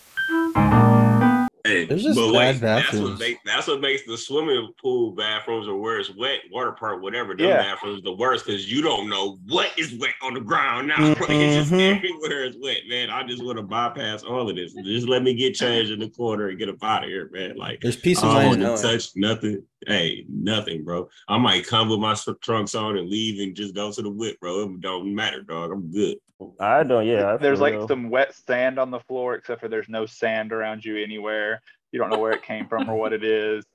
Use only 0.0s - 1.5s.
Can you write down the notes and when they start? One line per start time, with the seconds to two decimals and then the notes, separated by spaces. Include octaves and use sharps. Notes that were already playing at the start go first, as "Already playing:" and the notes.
0.17 G6
0.29 E4
0.55 C#2 G#2 D#4 G#5 C6
0.71 A#1 G#3 A#3 D5 A5
1.21 B3 G5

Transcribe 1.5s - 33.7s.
Hey, There's just but wait, that's what, bathrooms. make, that's what makes the swimming pool bathrooms or where it's wet, water park, whatever, them Yeah. bathrooms the worst because you don't know what is wet on the ground now. bro. It's just Mhm. everywhere is wet, man. I just want to bypass all of this. Just let me get changed in the corner and get up out of here, man. Like there's peace of I don't mind. to touch nothing. Hey, nothing, bro. I might come with my trunks on and leave and just go to the whip, bro. It don't matter, dog. I'm good. I don't. Yeah, I There's like real. some wet sand on the floor, except for there's no sand around you anywhere. You don't know where it came from or what it is.